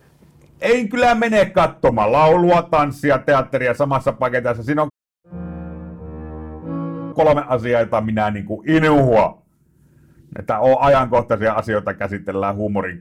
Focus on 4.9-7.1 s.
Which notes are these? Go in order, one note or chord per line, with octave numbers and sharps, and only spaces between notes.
D#2 F3
D#2
E3 C#4